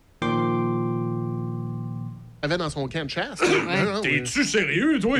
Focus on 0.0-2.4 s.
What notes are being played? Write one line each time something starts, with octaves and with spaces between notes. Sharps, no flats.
A#2 D#3 F3 G5 C6 D6